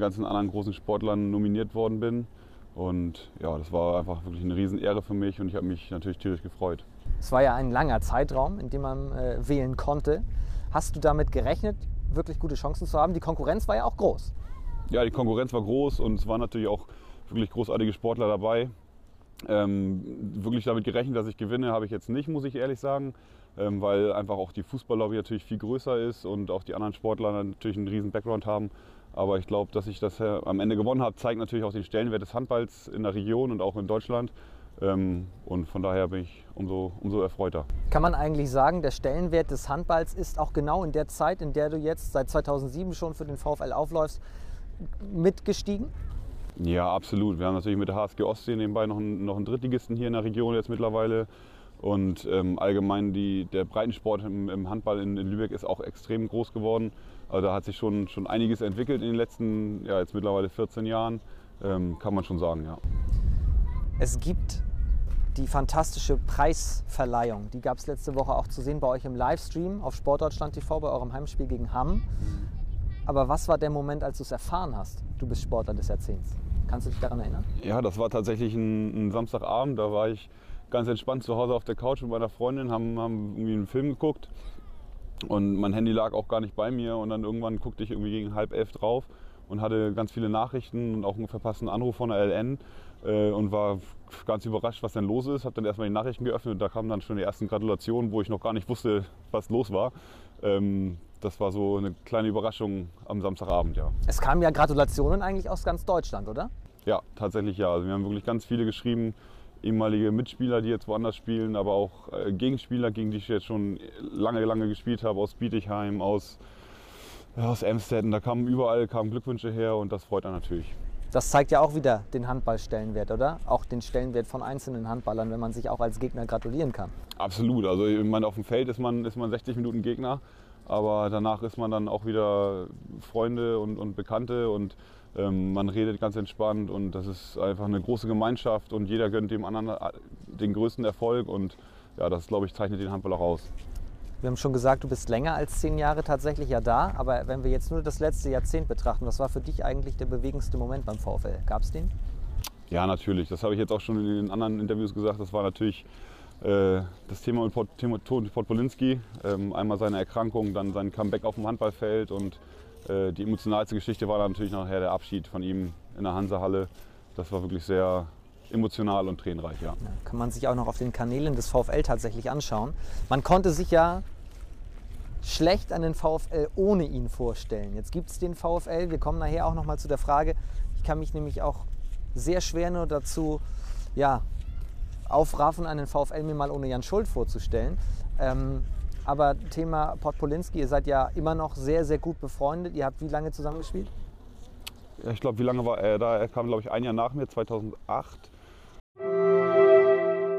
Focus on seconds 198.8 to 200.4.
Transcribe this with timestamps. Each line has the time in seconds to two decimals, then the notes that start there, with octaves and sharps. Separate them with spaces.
199.00 F3 G4 E5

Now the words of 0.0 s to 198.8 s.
ganzen anderen großen Sportlern nominiert worden bin. Und ja, das war einfach wirklich eine Riesenehre für mich und ich habe mich natürlich tierisch gefreut. Es war ja ein langer Zeitraum, in dem man äh, wählen konnte. Hast du damit gerechnet, wirklich gute Chancen zu haben? Die Konkurrenz war ja auch groß. Ja, die Konkurrenz war groß und es waren natürlich auch wirklich großartige Sportler dabei. Ähm, wirklich damit gerechnet, dass ich gewinne, habe ich jetzt nicht, muss ich ehrlich sagen, weil einfach auch die Fußballlobby natürlich viel größer ist und auch die anderen Sportler natürlich einen riesen Background haben. Aber ich glaube, dass ich das am Ende gewonnen habe, zeigt natürlich auch den Stellenwert des Handballs in der Region und auch in Deutschland. Ähm, und von daher bin ich umso, umso erfreuter. Kann man eigentlich sagen, der Stellenwert des Handballs ist auch genau in der Zeit, in der du jetzt seit 2007 schon für den VfL aufläufst, mitgestiegen? Ja, absolut. Wir haben natürlich mit der HSG Ostsee nebenbei noch einen, noch einen Drittligisten hier in der Region jetzt mittlerweile. Und ähm, allgemein die, der Breitensport im, im Handball in, in, Lübeck ist auch extrem groß geworden. Also da hat sich schon, schon einiges entwickelt in den letzten, ja, jetzt mittlerweile 14 Jahren, ähm, kann man schon sagen, ja. Es gibt die fantastische Preisverleihung. Die gab es letzte Woche auch zu sehen bei euch im Livestream auf Sportdeutschland TV bei eurem Heimspiel gegen Hamm. Aber was war der Moment, als du es erfahren hast? Du bist Sportler des Jahrzehnts. Kannst du dich daran erinnern? Ja, das war tatsächlich ein, ein Samstagabend. Da war ich ganz entspannt zu Hause auf der Couch mit meiner Freundin, haben, haben irgendwie einen Film geguckt. Und mein Handy lag auch gar nicht bei mir. Und dann irgendwann guckte ich irgendwie gegen halb elf drauf und hatte ganz viele Nachrichten und auch einen verpassten Anruf von der LN äh, und war ganz überrascht, was denn los ist. Habe dann erstmal die Nachrichten geöffnet und da kamen dann schon die ersten Gratulationen, wo ich noch gar nicht wusste, was los war. Ähm, das war so eine kleine Überraschung am Samstagabend, ja. Es kamen ja Gratulationen eigentlich aus ganz Deutschland, oder? Ja, tatsächlich ja. Also wir haben wirklich ganz viele geschrieben, ehemalige Mitspieler, die jetzt woanders spielen, aber auch äh, Gegenspieler, gegen die ich jetzt schon lange, lange gespielt habe, aus Bietigheim, aus, ja, aus Emstetten. Da kamen überall kamen Glückwünsche her und das freut einen natürlich. Das zeigt ja auch wieder den Handballstellenwert, oder? Auch den Stellenwert von einzelnen Handballern, wenn man sich auch als Gegner gratulieren kann. Absolut. Also ich meine, auf dem Feld ist man, ist man 60 Minuten Gegner, aber danach ist man dann auch wieder Freunde und, und Bekannte und man redet ganz entspannt und das ist einfach eine große Gemeinschaft und jeder gönnt dem anderen äh, den größten Erfolg und ja, das glaube ich zeichnet den Handball auch aus. Wir haben schon gesagt, du bist länger als zehn Jahre tatsächlich ja da, aber wenn wir jetzt nur das letzte Jahrzehnt betrachten, was war für dich eigentlich der bewegendste Moment beim VfL? Gab es den? Ja, natürlich. Das habe ich jetzt auch schon in den anderen Interviews gesagt. Das war natürlich äh, das Thema mit Toni Podpolinski. Ähm, einmal seine Erkrankung, dann sein Comeback auf dem Handballfeld und äh, die emotionalste Geschichte war dann natürlich nachher der Abschied von ihm in der Hansahalle. Das war wirklich sehr emotional und tränenreich, ja. ja. Kann man sich auch noch auf den Kanälen des VfL tatsächlich anschauen. Man konnte sich ja schlecht einen VfL ohne ihn vorstellen. Jetzt gibt es den VfL. Wir kommen nachher auch noch mal zu der Frage. Ich kann mich nämlich auch sehr schwer nur dazu ja, aufraffen, einen VfL mir mal ohne Jan Schuld vorzustellen. Ähm, aber Thema Podpolinski, ihr seid ja immer noch sehr, sehr gut befreundet. Ihr habt wie lange zusammengespielt? Ja, ich glaube, wie lange war er da? Er kam, glaube ich, ein Jahr nach mir, 2008.